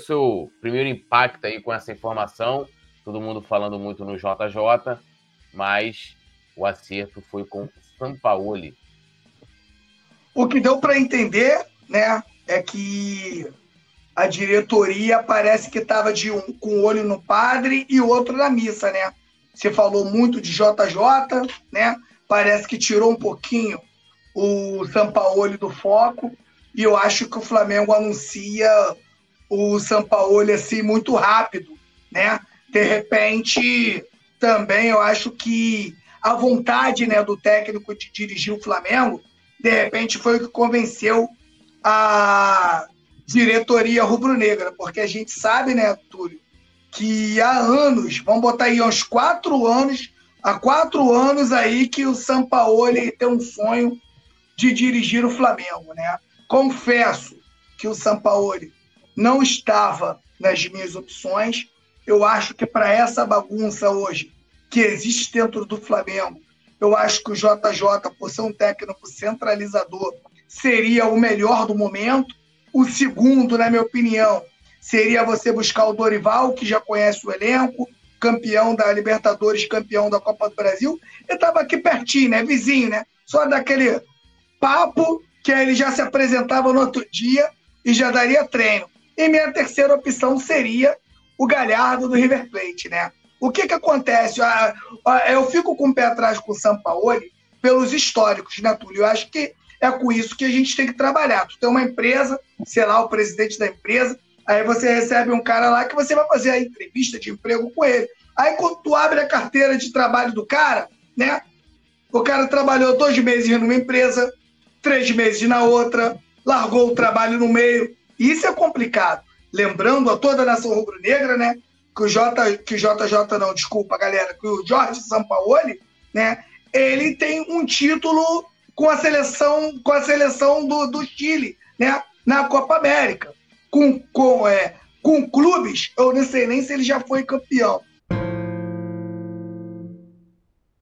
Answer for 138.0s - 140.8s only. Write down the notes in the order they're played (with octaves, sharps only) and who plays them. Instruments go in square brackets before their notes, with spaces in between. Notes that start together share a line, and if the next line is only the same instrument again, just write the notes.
[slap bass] A2 F3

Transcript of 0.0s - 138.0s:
o seu primeiro impacto aí com essa informação? Todo mundo falando muito no JJ, mas o acerto foi com o Sampaoli. O que deu para entender, né, é que a diretoria parece que estava de um com um olho no padre e outro na missa, né? Você falou muito de JJ, né? Parece que tirou um pouquinho o Sampaoli do foco. E eu acho que o Flamengo anuncia o Sampaoli assim muito rápido, né? De repente, também eu acho que a vontade, né, do técnico de dirigir o Flamengo, de repente foi o que convenceu a diretoria rubro-negra, porque a gente sabe, né, Túlio, que há anos, vamos botar aí uns quatro anos, há quatro anos aí que o Sampaoli tem um sonho de dirigir o Flamengo, né? Confesso que o Sampaoli não estava nas minhas opções. Eu acho que para essa bagunça hoje que existe dentro do Flamengo, eu acho que o JJ, por ser um técnico centralizador, seria o melhor do momento. O segundo, na minha opinião, seria você buscar o Dorival, que já conhece o elenco, campeão da Libertadores, campeão da Copa do Brasil. Ele estava aqui pertinho, né? Vizinho, né? Só daquele papo que ele já se apresentava no outro dia e já daria treino. E minha terceira opção seria o Galhardo do River Plate, né? O que que acontece? Eu fico com o pé atrás com o Sampaoli pelos históricos, né, Túlio? Eu acho que é com isso que a gente tem que trabalhar. Tu tem uma empresa, sei lá, o presidente da empresa, aí você recebe um cara lá que você vai fazer a entrevista de emprego com ele. Aí quando tu abre a carteira de trabalho do cara, né? O cara trabalhou dois meses numa empresa, três meses na outra, largou o trabalho no meio. Isso é complicado. Lembrando a toda a nação rubro-negra, né? Que o, J, que o JJ, não, desculpa, galera, que o Jorge Sampaoli, né? Ele tem um título com a seleção, com a seleção do, do Chile, né? Na Copa América. Com, com, é, com clubes, eu não sei nem se ele já foi campeão.